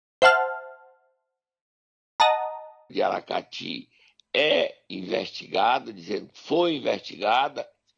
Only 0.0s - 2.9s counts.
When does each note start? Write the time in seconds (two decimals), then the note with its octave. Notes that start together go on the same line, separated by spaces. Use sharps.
0.22 C5 E5 F#5 A5 F6
2.20 D#5 F#5 A5 A#5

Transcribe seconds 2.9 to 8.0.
de Aracati é investigada, dizendo que foi investigada,